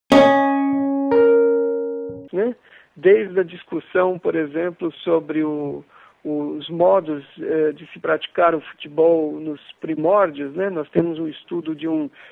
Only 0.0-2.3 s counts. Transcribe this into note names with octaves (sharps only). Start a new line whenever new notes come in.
C#4 D#5
A#4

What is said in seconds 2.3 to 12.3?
né? Desde a discussão, por exemplo, sobre o, os modos eh, de se praticar o futebol nos primórdios, né? Nós temos um estudo de um